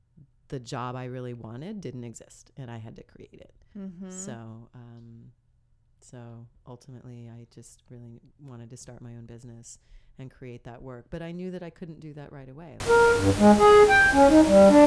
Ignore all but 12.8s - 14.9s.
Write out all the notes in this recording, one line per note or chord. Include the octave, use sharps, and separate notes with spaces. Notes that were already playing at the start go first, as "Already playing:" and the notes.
A#4
G2
G#3
G#4
G5
C#4
D#4
G3
D4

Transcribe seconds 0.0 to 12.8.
the job I really wanted didn't exist and I had to create it. Mm-hmm. So, um, so ultimately, I just really wanted to start my own business and create that work. But I knew that I couldn't do that right away.